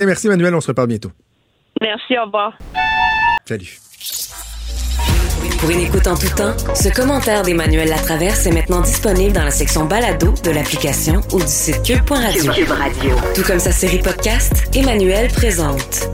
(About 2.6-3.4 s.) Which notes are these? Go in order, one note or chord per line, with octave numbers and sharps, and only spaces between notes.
F#5 A5
A#5
A#5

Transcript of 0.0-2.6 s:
Merci Emmanuel, on se reparle bientôt. Merci, au revoir.